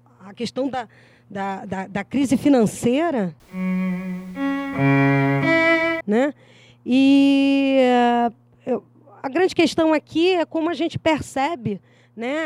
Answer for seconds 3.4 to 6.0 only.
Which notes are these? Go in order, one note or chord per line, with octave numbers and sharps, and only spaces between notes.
F#3
C#4
C#3
E4